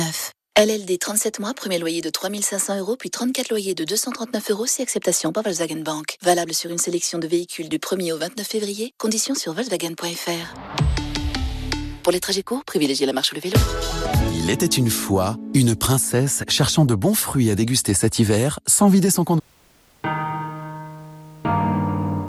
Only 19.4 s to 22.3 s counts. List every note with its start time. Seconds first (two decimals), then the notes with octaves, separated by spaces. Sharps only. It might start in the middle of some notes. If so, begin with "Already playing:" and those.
20.04 D#3 D#4
21.45 G2 D#3 A#3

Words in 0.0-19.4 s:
neuf. LLD 37 mois, premier loyer de 3500 euros, puis 34 loyers de 239 euros si acceptation par Volkswagen Bank. Valable sur une sélection de véhicules du 1er au 29 février. Conditions sur Volkswagen.fr. Pour les trajets courts, privilégiez la marche ou le vélo. Il était une fois une princesse cherchant de bons fruits à déguster cet hiver sans vider son compte